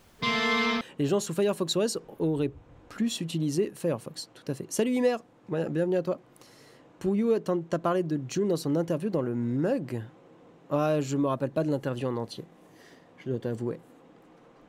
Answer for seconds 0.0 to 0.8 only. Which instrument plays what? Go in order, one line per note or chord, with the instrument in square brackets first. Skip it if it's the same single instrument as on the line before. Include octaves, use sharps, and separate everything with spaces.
[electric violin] A3 A4 [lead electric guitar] A#3 [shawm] C6